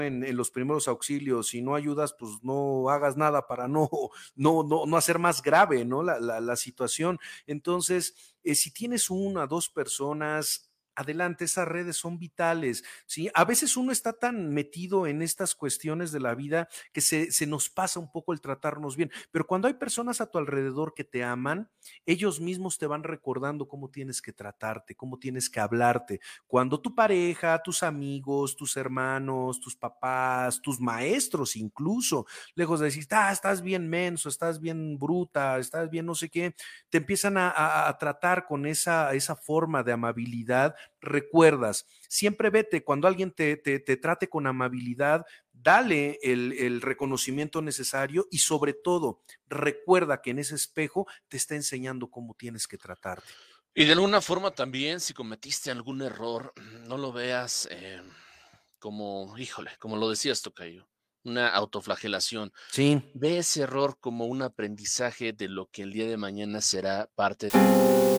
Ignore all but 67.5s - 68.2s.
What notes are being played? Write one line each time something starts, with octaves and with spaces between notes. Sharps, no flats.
B2 G3 C4 F4 G#4